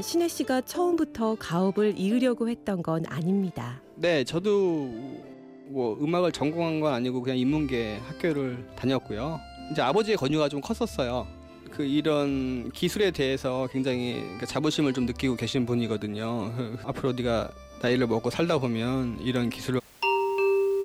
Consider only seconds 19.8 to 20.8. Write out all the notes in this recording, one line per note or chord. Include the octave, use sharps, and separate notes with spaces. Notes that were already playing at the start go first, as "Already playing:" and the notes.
G4 A#5
G4